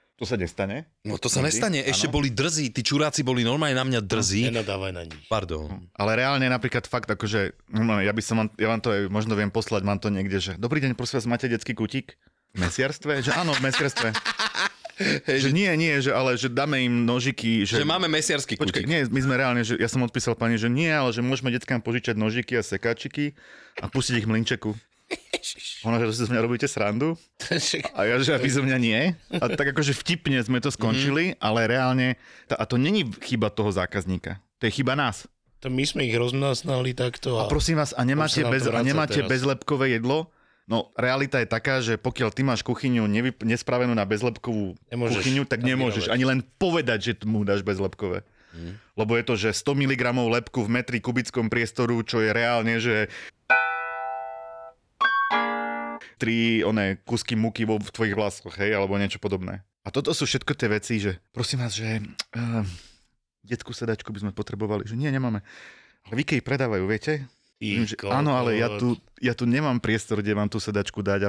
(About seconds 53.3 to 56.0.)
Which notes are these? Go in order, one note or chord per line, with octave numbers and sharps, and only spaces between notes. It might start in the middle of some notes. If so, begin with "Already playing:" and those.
B4 E5 G5 A5
C#6 G6
A#3 D4 G#4 B5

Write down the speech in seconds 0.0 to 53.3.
to sa nestane. No to sa nestane, ešte Áno. boli drzí, tí čuráci boli normálne na mňa drzí. Nenadávaj na nich. Pardon. Ale reálne napríklad fakt, akože, normálne, ja by som vám, ja vám to aj možno viem poslať, mám to niekde, že dobrý deň, prosím vás, máte detský kutík? V mesiarstve? Že áno, v mesiarstve. Že nie, nie, že, ale že dáme im nožiky. Že, Že máme mesiarsky Počkaj, kutík. nie, my sme reálne, že ja som odpísal pani, že nie, ale že môžeme deckám požičať nožiky a sekáčiky a pustiť ich mlinčeku. Ona, že si z mňa robíte srandu? A ja, že vy zo mňa nie. A tak akože vtipne sme to skončili, mm-hmm. ale reálne, tá, a to není chyba toho zákazníka. To je chyba nás. To my sme ich rozmnasnali takto. A A, prosím vás, a nemáte, bez, a nemáte teraz. bezlepkové jedlo? No, realita je taká, že pokiaľ ty máš kuchyňu nevy, nespravenú na bezlepkovú Nemôžeš kuchyňu, tak nemôžeš ani len povedať, že mu dáš bezlepkové. Mhm. Lebo je to, že 100 mg lepku v metri kubickom priestoru, čo je reálne, že